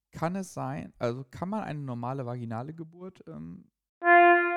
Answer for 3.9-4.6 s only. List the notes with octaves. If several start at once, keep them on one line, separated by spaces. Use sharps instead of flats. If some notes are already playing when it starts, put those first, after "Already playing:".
F4